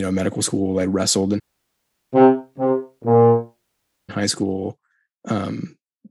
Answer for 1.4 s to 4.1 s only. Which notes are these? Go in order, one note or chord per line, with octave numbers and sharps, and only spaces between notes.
C3
C3
A#2